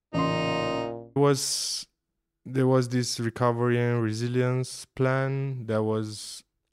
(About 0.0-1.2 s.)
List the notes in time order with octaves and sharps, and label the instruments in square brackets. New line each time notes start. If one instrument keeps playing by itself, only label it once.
[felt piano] A1 C#3 C6 [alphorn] A#2 [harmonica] D#4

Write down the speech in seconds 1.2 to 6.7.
was there was this recovery and resilience plan that was